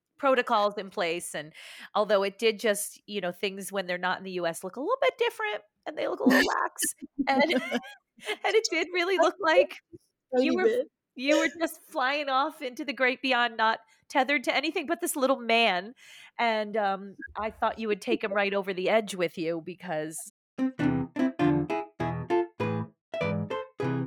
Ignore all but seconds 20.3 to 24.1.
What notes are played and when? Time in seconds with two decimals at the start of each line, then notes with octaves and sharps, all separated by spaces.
20.59 C4
20.79 E2 C3 E3 B3 D4
21.16 D4
21.19 C4 E4
21.39 E2 D3 F3 D4 F4
21.70 E4 G#4
22.00 E2 B2 E4 G#4
22.30 F4 A4
22.60 A2 E3 G#4 B4
23.14 E5
23.21 G#2 E3 B4 D5
23.50 A4 C5
23.80 C3 E3 G#4 B4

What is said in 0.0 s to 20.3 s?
protocols in place and although it did just, you know, things when they're not in the US look a little bit different and they look a little lax. And and it did really look like you were you were just flying off into the great beyond, not tethered to anything but this little man. And um, I thought you would take him right over the edge with you because